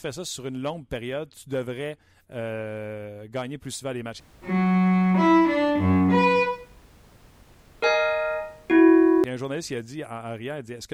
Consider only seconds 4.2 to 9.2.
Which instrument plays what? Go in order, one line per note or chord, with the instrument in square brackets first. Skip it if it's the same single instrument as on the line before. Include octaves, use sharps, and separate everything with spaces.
[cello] F#3
E4
D4
F#2
B4
[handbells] A#4 D#5 G#5
E4 F#4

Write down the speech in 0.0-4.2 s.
fais ça sur une longue période, tu devrais euh, gagner plus souvent les matchs.